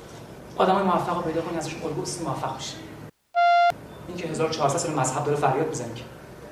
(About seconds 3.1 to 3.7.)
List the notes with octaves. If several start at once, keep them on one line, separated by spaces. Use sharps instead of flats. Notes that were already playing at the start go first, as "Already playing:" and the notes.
F5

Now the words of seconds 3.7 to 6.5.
این که 1400 سال مذهب داره فریاد می‌زنه